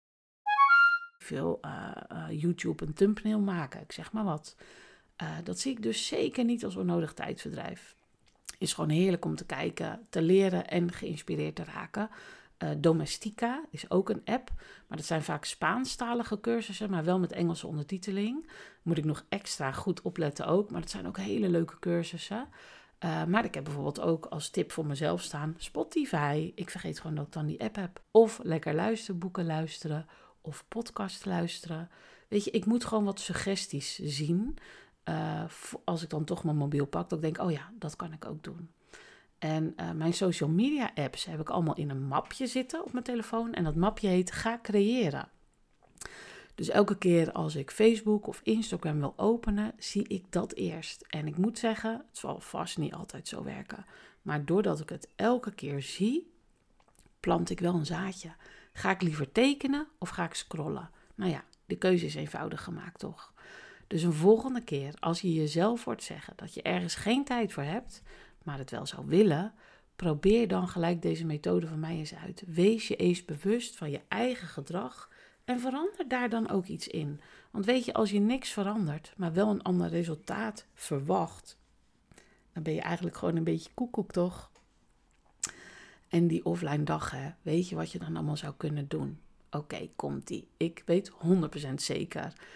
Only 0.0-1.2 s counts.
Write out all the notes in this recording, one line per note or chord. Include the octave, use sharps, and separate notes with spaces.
G#5
C#6
F6